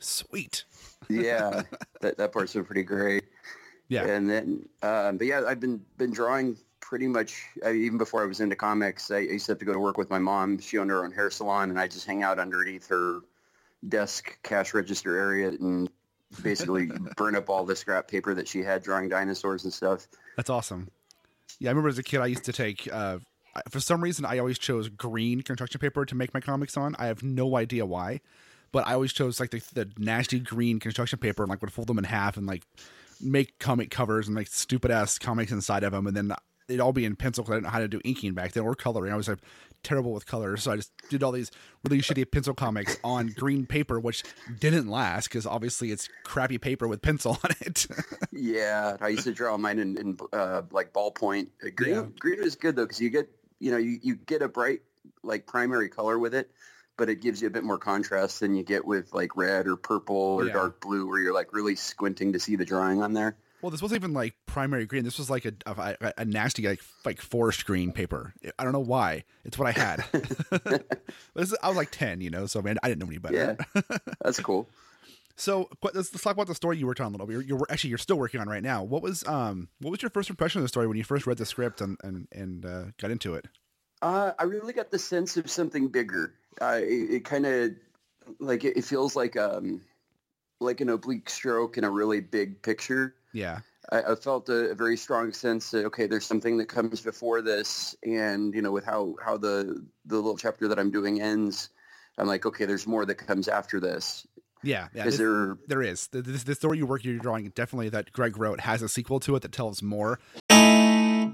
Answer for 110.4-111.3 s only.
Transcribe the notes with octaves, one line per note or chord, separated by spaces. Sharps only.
A3 D#4 E4 D#5 G#5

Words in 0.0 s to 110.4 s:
Sweet. yeah, that that part's been pretty great. Yeah. And then, um, but yeah, I've been been drawing pretty much uh, even before I was into comics. I, I used to have to go to work with my mom. She owned her own hair salon, and I just hang out underneath her desk cash register area and basically burn up all the scrap paper that she had drawing dinosaurs and stuff. That's awesome. Yeah, I remember as a kid, I used to take. Uh, for some reason, I always chose green construction paper to make my comics on. I have no idea why, but I always chose like the, the nasty green construction paper and like would fold them in half and like make comic covers and make stupid ass comics inside of them, and then it'd all be in pencil because I didn't know how to do inking back then or coloring. I was like terrible with colors, so I just did all these really shitty pencil comics on green paper, which didn't last because obviously it's crappy paper with pencil on it. Yeah, I used to draw mine in, in uh, like ballpoint. Uh, Green, Yeah. green is good though because you get you know you, you get a bright like primary color with it, but it gives you a bit more contrast than you get with like red or purple or Yeah. dark blue, where you're like really squinting to see the drawing on there. Well, this wasn't even like primary green. This was like a a, a nasty like like forest green paper. I don't know why. It's what I had. is, I was like ten, you know, so man, I didn't know any better. Yeah, that's cool. So let's, let's talk about the story you worked on a little bit. You're, you're actually you're still working on right now. What was um what was your first impression of the story when you first read the script and and and uh, got into it? Uh, I really got the sense of something bigger. Uh, it it kind of like it, it feels like um like an oblique stroke in a really big picture. Yeah, I, I felt a, a very strong sense that okay, there's something that comes before this, and you know, with how how the the little chapter that I'm doing ends, I'm like, okay, there's more that comes after this. yeah, yeah. Is this- there? there is the story you work you're drawing definitely that Greg wrote has a sequel to it that tells more,